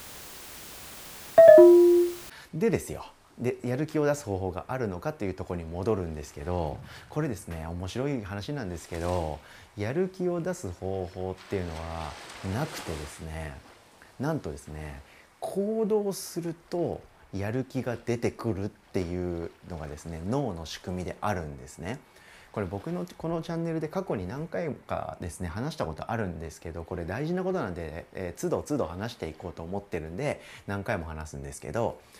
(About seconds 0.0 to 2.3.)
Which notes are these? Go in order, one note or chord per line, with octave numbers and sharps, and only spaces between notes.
E5
D#5
F4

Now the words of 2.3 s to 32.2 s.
でですよ。でやる気を出す方法があるのかっていうとこに戻るんですけどこれですね面白い話なんですけどやる気を出す方法っていうのはなくてですねなんとですね行動するとやる気が出てくるっていうのがですね脳の仕組みであるんですね。これ僕のこのチャンネルで過去に何回かですね話したことあるんですけどこれ大事なことなんで、えー、都度都度話していこうと思ってるんで何回も話すんですけど